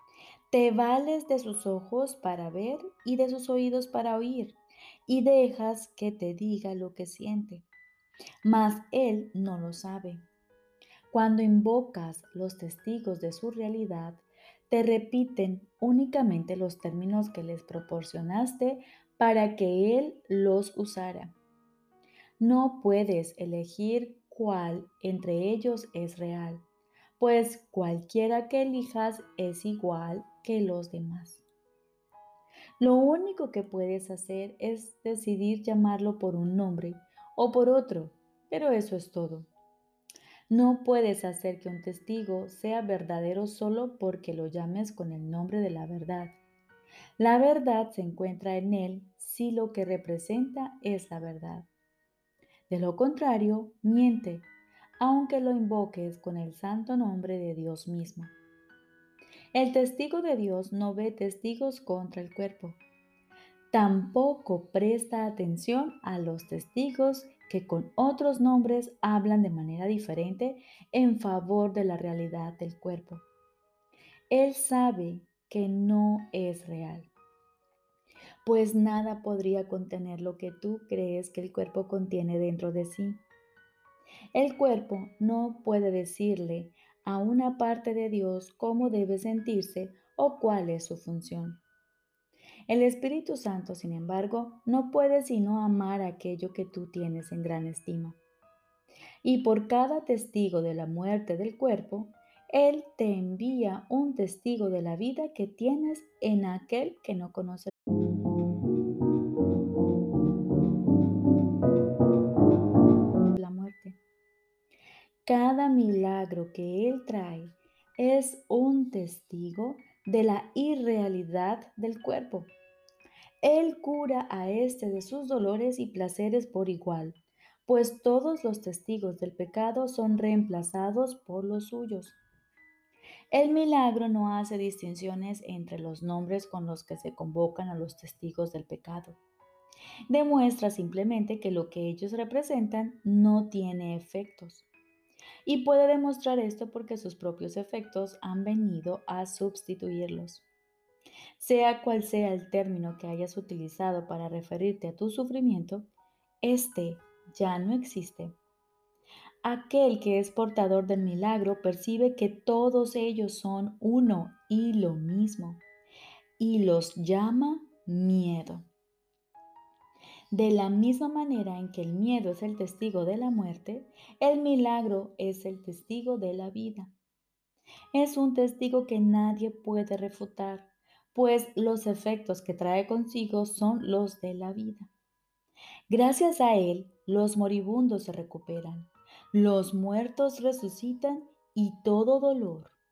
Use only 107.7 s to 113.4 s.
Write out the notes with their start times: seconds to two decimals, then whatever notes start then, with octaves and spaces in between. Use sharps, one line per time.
107.87 G#2 F3 G#3
108.24 G#2 F3 G#3
108.62 B2 A#3 D#4 F#4
109.00 B2 A#3 D#4 F#4
109.37 F#2 F3 A#3 D#4 A#4
109.74 F#2 F3 A#3 D#4 A#4
110.12 D#2 D3 F#3 A#3 D#4
110.49 D#2 D3 F#3 A#3 D#4
110.87 G#1 G#2 F#3 D4
111.24 G#1 G#2 F#3 D4
111.62 B2 A#3 F4 B4 D#5
111.99 B2 A#3 F4 B4 D#5
112.36 A#1 G#2 D#3 A#3 D4
112.74 A#1 G#2 D#3 A#3 D4
113.13 A#2 F#3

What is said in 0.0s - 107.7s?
Te vales de sus ojos para ver y de sus oídos para oír, y dejas que te diga lo que siente. Mas él no lo sabe. Cuando invocas los testigos de su realidad, te repiten únicamente los términos que les proporcionaste para que Él los usara. No puedes elegir cuál entre ellos es real, pues cualquiera que elijas es igual que los demás. Lo único que puedes hacer es decidir llamarlo por un nombre o por otro, pero eso es todo. No puedes hacer que un testigo sea verdadero solo porque lo llames con el nombre de la verdad. La verdad se encuentra en él si lo que representa es la verdad. De lo contrario, miente, aunque lo invoques con el santo nombre de Dios mismo. El testigo de Dios no ve testigos contra el cuerpo. Tampoco presta atención a los testigos que con otros nombres hablan de manera diferente en favor de la realidad del cuerpo. Él sabe que no es real. Pues nada podría contener lo que tú crees que el cuerpo contiene dentro de sí. El cuerpo no puede decirle a una parte de Dios cómo debe sentirse o cuál es su función. El Espíritu Santo, sin embargo, no puede sino amar aquello que tú tienes en gran estima. Y por cada testigo de la muerte del cuerpo, él te envía un testigo de la vida que tienes en aquel que no conoce